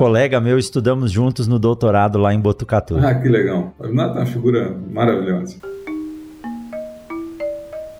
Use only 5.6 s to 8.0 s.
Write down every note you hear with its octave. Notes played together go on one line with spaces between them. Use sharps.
G4
D#4
A#3
D#5
E4
D5
D#5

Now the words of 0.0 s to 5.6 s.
Colega meu, estudamos juntos no doutorado lá em Botucatu. Ah, que legal. Pavinato é uma figura maravilhosa.